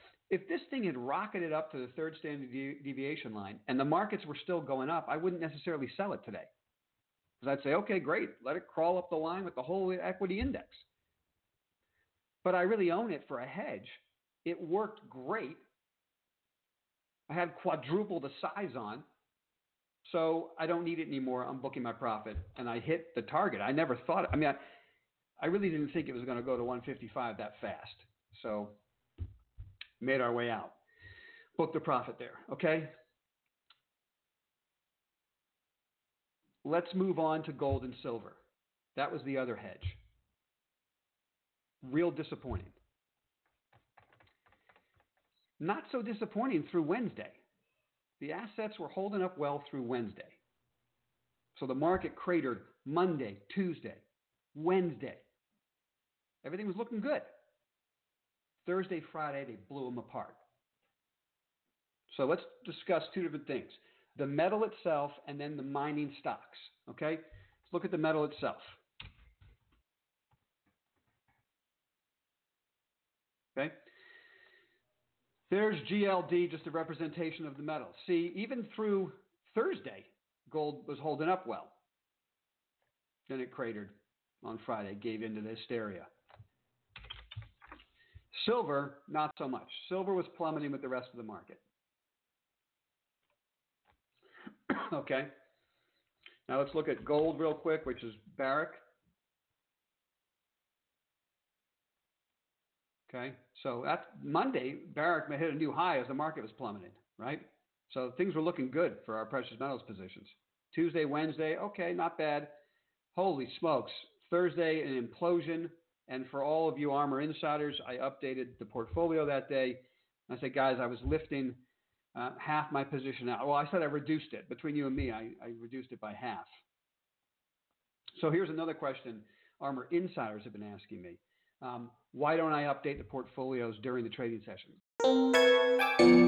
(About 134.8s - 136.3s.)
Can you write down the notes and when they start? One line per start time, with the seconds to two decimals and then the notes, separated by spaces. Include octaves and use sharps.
135.00 C4 A#4
135.33 B4 E5 A5 C#6 G#6
135.79 G5 G#5 D6 E6
135.99 F3 B3 D5 C#7